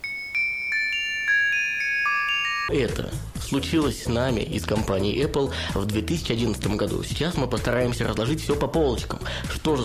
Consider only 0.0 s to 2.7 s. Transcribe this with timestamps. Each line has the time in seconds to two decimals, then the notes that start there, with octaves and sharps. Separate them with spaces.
0.04 C#7
0.35 D7
0.72 A6
0.93 F7
1.28 G#6
1.52 D#7
1.80 C#7
2.06 D6
2.29 F7
2.45 A#6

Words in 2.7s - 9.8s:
это случилось с нами из компании Apple в 2011 году. Сейчас мы постараемся разложить все по полочкам. Что же